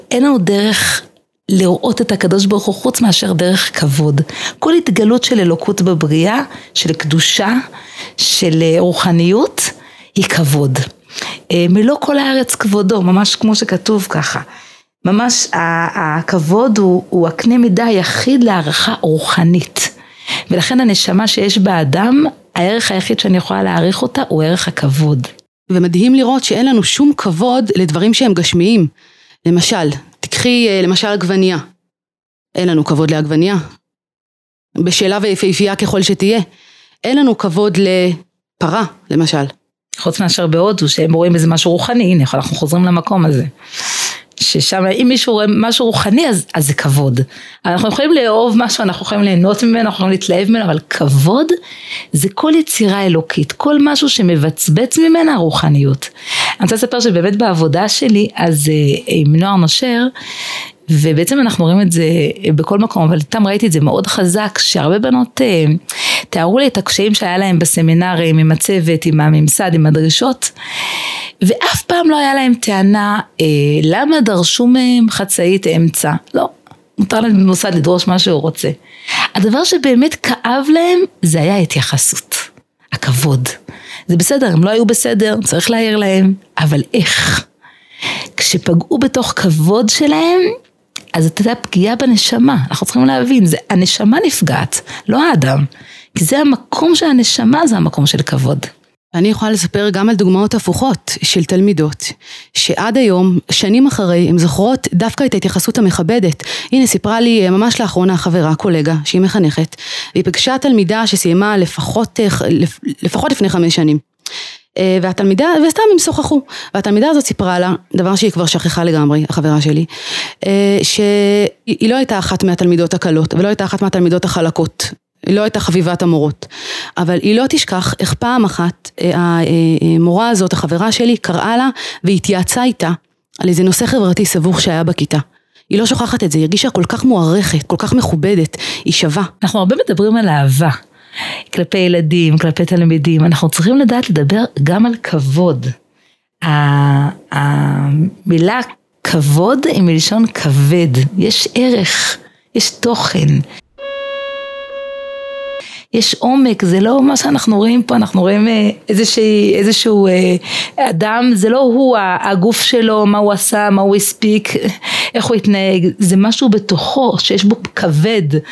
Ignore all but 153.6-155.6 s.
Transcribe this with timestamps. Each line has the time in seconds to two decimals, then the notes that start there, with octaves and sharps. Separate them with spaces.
153.80 C#5
154.72 C#5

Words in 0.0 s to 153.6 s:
אין לנו דרך לראות את הקדוש ברוך הוא חוץ מאשר דרך כבוד. כל התגלות של אלוקות בבריאה, של קדושה, של רוחניות, היא כבוד. אה, מלוא כל הארץ כבודו, ממש כמו שכתוב ככה. ממש הכבוד הוא, הוא הקנה מידה היחיד להערכה רוחנית. ולכן הנשמה שיש באדם, הערך היחיד שאני יכולה להעריך אותה הוא ערך הכבוד. ומדהים לראות שאין לנו שום כבוד לדברים שהם גשמיים. למשל, תקחי אה, למשל עגבנייה. אין לנו כבוד לעגבנייה. בשאלה ויפהפייה ככל שתהיה. אין לנו כבוד לפרה, למשל. חוץ מאשר בהודו, שהם רואים איזה משהו רוחני, הנה, אנחנו חוזרים למקום הזה. ששם אם מישהו רואה משהו רוחני אז, אז זה כבוד. אנחנו יכולים לאהוב משהו, אנחנו יכולים ליהנות ממנו, אנחנו יכולים להתלהב ממנו, אבל כבוד זה כל יצירה אלוקית, כל משהו שמבצבץ ממנה הרוחניות. אני רוצה לספר שבאמת בעבודה שלי, אז אה, עם נוער נושר, ובעצם אנחנו רואים את זה בכל מקום, אבל איתם ראיתי את זה מאוד חזק, שהרבה בנות אה, תיארו לי את הקשיים שהיה להם בסמינרים, עם הצוות, עם הממסד, עם הדרישות, ואף פעם לא היה להם טענה אה, למה דרשו מהם חצאית אמצע. לא, מותר להם במוסד לדרוש מה שהוא רוצה. הדבר שבאמת כאב להם זה היה התייחסות, הכבוד. זה בסדר, הם לא היו בסדר, צריך להעיר להם, אבל איך? כשפגעו בתוך כבוד שלהם, אז אתה יודע, פגיעה בנשמה, אנחנו צריכים להבין, זה, הנשמה נפגעת, לא האדם. כי זה המקום של הנשמה, זה המקום של כבוד. אני יכולה לספר גם על דוגמאות הפוכות של תלמידות, שעד היום, שנים אחרי, הן זוכרות דווקא את ההתייחסות המכבדת. הנה, סיפרה לי ממש לאחרונה חברה, קולגה, שהיא מחנכת, והיא פגשה תלמידה שסיימה לפחות, לפחות לפני חמש שנים. אה, והתלמידה, וסתם הם שוחחו, והתלמידה הזאת סיפרה לה, דבר שהיא כבר שכחה לגמרי, החברה שלי, אה, שהיא לא הייתה אחת מהתלמידות הקלות, ולא הייתה אחת מהתלמידות החלקות, היא לא הייתה חביבת המורות, אבל היא לא תשכח איך פעם אחת אה, המורה הזאת, החברה שלי, קראה לה והתייעצה איתה על איזה נושא חברתי סבוך שהיה בכיתה. היא לא שוכחת את זה, היא הרגישה כל כך מוערכת, כל כך מכובדת, היא שווה. אנחנו הרבה מדברים על אהבה. כלפי ילדים, כלפי תלמידים, אנחנו צריכים לדעת לדבר גם על כבוד. המילה כבוד היא מלשון כבד, יש ערך, יש תוכן,